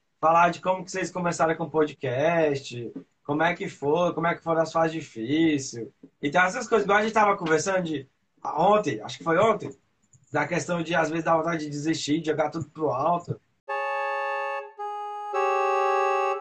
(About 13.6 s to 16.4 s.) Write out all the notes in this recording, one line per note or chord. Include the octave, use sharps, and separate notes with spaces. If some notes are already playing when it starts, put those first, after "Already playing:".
G#4 C#5 A5
G#4
G4 G#4 C#5 E6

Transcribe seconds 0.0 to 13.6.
falar de como que vocês começaram com o podcast, como é que foi, como é que foram as fases difíceis. Então, essas coisas, igual a gente tava conversando de ontem, acho que foi ontem, da questão de, às vezes, dar vontade de desistir, de jogar tudo pro alto.